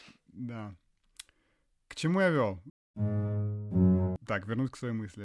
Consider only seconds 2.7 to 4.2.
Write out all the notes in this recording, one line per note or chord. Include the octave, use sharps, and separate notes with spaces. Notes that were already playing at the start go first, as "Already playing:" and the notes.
G#2
F#2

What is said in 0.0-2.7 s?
Да. К чему я вел?